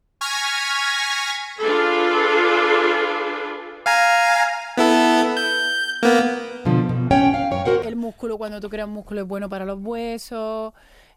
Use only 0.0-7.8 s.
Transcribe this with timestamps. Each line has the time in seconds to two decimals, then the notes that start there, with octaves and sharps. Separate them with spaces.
0.21 G#5 C#6 F6 G#6 A#6 B6
1.60 D4 F4 G#4 A4 B4
3.86 F5 G#5 A#5
4.77 B3 E4 A4
5.37 G6
6.03 A#3 B3
6.65 B2 D3 F3
6.89 B2
7.11 C#4 C#5 F#5 G5
7.34 F5
7.51 F#2 C#5
7.65 F#4 A#4 C5 F#5